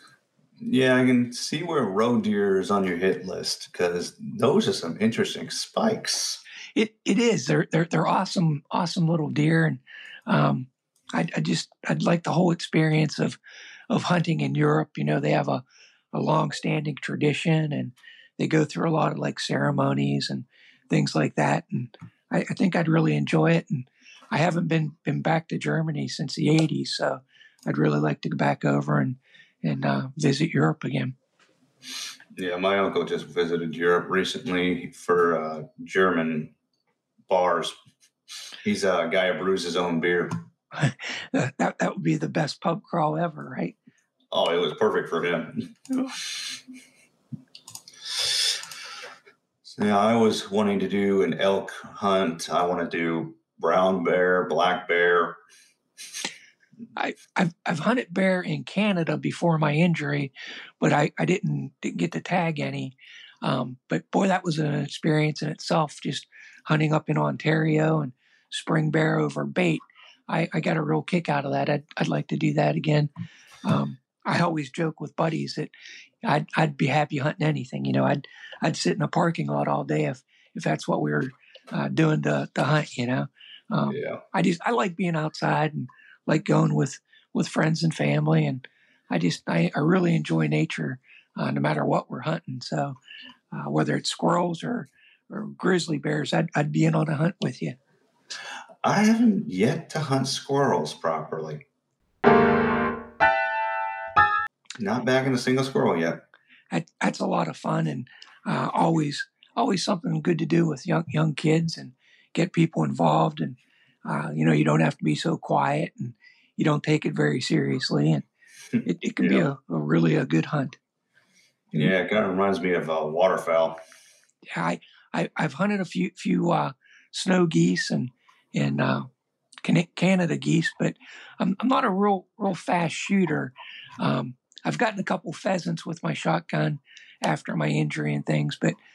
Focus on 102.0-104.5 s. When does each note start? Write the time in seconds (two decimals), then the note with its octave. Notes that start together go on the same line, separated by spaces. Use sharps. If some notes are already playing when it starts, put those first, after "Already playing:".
102.24 G1 D#2 G#3 A#3 G4 A4
103.20 E5 G5 A5 F#6 A6 B6
104.16 G#5 D#6 E6 G#6 A6